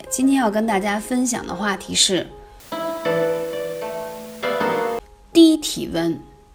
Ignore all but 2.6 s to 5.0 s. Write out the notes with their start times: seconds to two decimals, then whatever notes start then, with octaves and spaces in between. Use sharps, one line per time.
2.72 E4
3.05 E3 A4 D5
3.53 D5
3.81 A3
4.43 B3 G#4 D5 E5 F5
4.60 A#3 B3 F#4 G#4 A4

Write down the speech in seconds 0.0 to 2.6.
今天要跟大家分享的话题是